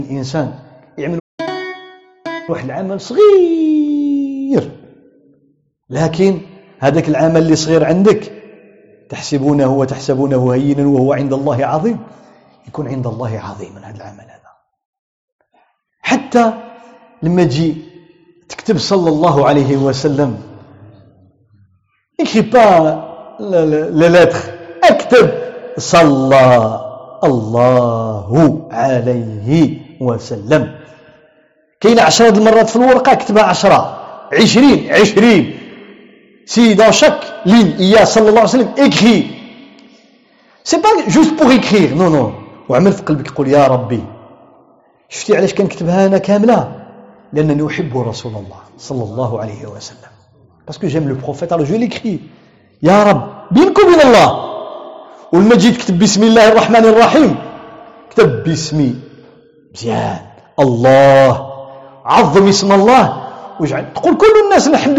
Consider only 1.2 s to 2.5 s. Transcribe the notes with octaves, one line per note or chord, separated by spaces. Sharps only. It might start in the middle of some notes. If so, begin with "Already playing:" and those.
E4
F#4
E4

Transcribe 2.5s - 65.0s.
واحد العمل صغير. لكن هذاك العمل اللي صغير عندك تحسبونه وتحسبونه هينا وهو عند الله عظيم. يكون عند الله عظيما هذا العمل هذا. حتى لما تجي تكتب صلى الله عليه وسلم pas les lettres أكتب صلى الله عليه وسلم. كاين عشرة المرات في الورقة اكتبها عشرة عشرين عشرين. chaque ligne il y a sallallahu alayhi wa sallam écrit, c'est pas juste pour écrire, non, non. وعمل في قلبك قول يا ربي شفتي علاش كنكتبها أنا كاملة؟ لأنني أحب رسول الله صلى الله عليه وسلم. باسكو جيم لو بروفيت alors je l'écris. يا رب بينك وبين الله. ولما تجي تكتب بسم الله الرحمن الرحيم. كتب باسمي مزيان الله. عظم اسم الله. واجعل تقول كل الناس الحمد